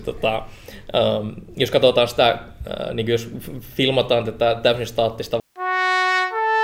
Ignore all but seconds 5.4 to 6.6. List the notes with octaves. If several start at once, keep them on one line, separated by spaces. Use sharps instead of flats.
F#4
A4